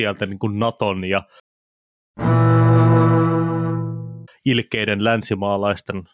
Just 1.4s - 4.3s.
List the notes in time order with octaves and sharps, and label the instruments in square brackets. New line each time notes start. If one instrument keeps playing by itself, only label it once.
[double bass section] A#2 E3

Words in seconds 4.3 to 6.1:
ilkeiden länsimaalaisten